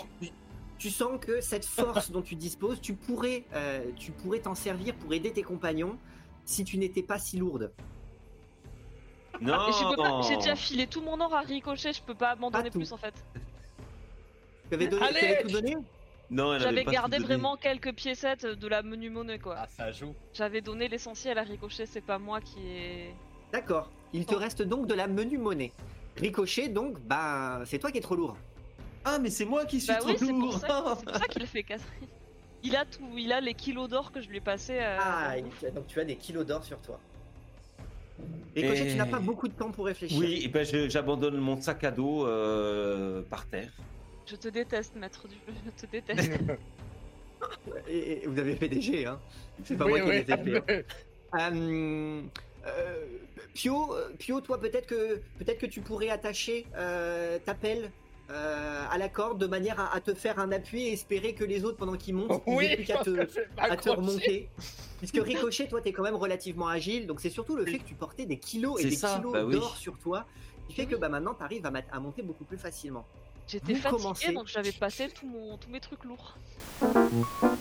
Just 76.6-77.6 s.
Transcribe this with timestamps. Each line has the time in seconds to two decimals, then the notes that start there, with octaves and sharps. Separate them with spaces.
76.82 A3 B3 C#4
76.95 A#3 E4 F4 G4
77.12 A#2
77.23 C#6
77.42 A#3 B3 D4 F4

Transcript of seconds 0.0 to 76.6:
tu, tu sens que cette force dont tu disposes, tu pourrais, euh, tu pourrais t'en servir pour aider tes compagnons si tu n'étais pas si lourde. Non Et je peux pas- J'ai déjà filé tout mon or à Ricochet, je peux pas abandonner plus en fait. Donné, Allez tout donné Non, elle avait J'avais pas gardé tout donné. vraiment quelques piécettes de la menu monnaie quoi. Ah, ça joue. J'avais donné l'essentiel à Ricochet, c'est pas moi qui ai. D'accord. Il te reste donc de la menu monnaie. Ricochet, donc, bah, c'est toi qui es trop lourd. Ah, mais c'est moi qui suis Bah trop oui, c'est pour lourd. ça, c'est pour ça qu'il le fait Catherine. Il a tout, il a les kilos d'or que je lui ai passé. euh, Ah, donc tu as des kilos d'or sur toi. Ricochet, Et- tu n'as pas beaucoup de temps pour réfléchir. Oui, et ben je- j'abandonne mon sac à dos euh, par terre. Je te déteste, maître du jeu, je te déteste. Et, et vous avez fait des jets, hein. C'est pas Oui, moi qui les ai fait. hein. Euh, euh, Pio, euh, Pio, toi, peut-être que, peut-être que tu pourrais attacher euh, ta pelle euh, à la corde de manière à, à te faire un appui et espérer que les autres, pendant qu'ils montent, ils Oui, plus qu'à te, à te remonter. Puisque Ricochet, toi, t'es quand même relativement agile, donc c'est surtout le fait que tu portais des kilos et des ça, kilos bah oui. d'or sur toi qui fait que bah, maintenant t'arrives à, mat- à monter beaucoup plus facilement. J'étais commencez. donc j'avais passé tout mon, tous mes trucs lourds.